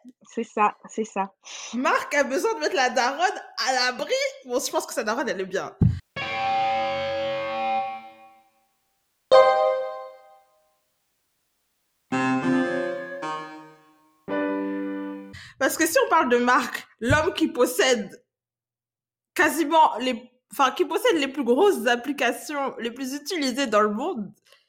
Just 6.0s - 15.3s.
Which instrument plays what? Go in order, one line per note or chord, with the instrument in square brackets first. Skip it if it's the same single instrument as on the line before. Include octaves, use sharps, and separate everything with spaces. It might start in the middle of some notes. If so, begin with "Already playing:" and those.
[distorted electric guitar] C#5 G5
[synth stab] C5 D#5 G5 C6
[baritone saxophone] C3 [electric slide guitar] C4
[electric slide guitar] D3 C4 [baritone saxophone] F3
[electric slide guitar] C#5
[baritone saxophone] D#3
[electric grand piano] G3 D4 B4 D5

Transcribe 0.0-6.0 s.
C'est ça, c'est ça. Marc a besoin de mettre la daronne à l'abri. Bon, je pense que sa daronne, elle est bien.